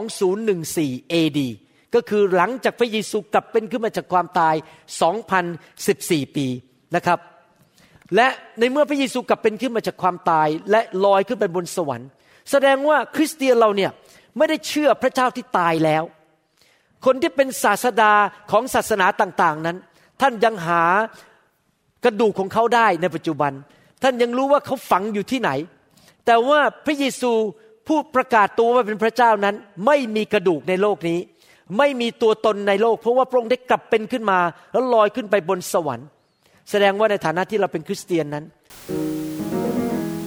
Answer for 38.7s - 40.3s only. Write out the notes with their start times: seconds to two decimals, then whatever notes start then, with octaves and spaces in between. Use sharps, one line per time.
38.89 D#3 F#3
39.39 E3 G#3
39.52 F#3 A#3
39.64 G#3 B3
39.77 F#3 A#3
39.89 E3 G#3